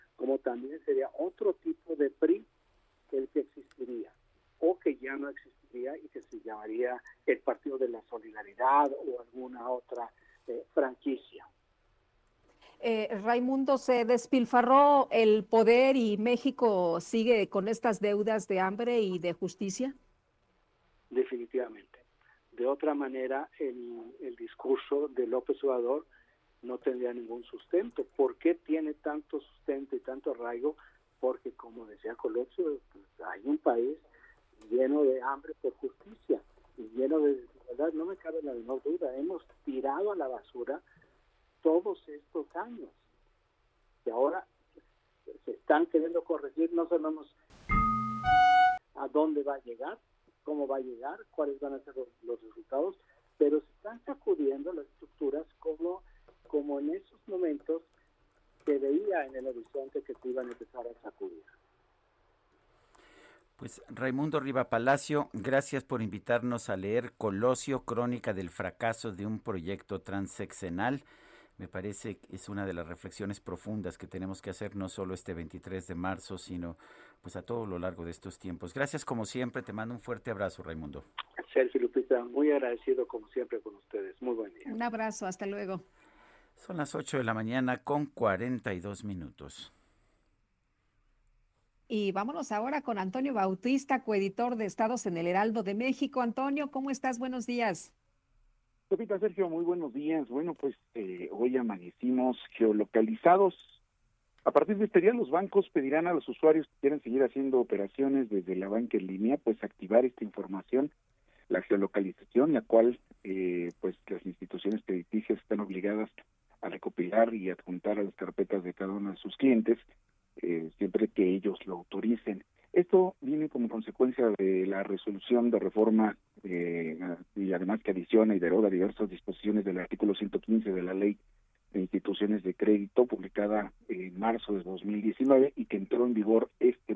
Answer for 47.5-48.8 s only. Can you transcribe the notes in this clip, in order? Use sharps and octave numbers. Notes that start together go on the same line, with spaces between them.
B2 A3 D#6 C7
D4 F#5